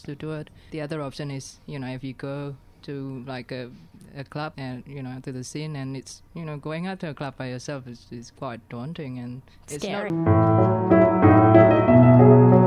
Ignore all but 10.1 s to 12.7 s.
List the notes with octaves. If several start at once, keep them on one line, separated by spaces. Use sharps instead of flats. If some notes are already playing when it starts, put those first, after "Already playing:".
Already playing: E3
A2
F#3
F#3 E4
A2 D#4
F#3 E4
D#5
B2 E5
E5
F#3 G#4
F#3